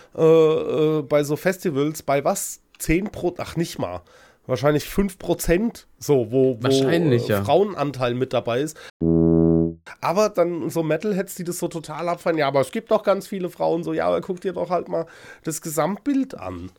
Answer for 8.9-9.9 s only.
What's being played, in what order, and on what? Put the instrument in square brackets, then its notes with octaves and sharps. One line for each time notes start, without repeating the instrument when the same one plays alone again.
[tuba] E2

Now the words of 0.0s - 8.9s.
äh, äh, bei so Festivals, bei was? 10 Pro, ach nicht mal. Wahrscheinlich 5 Prozent, so, wo, wo Wahrscheinlich, äh, ja. Frauenanteil mit dabei ist.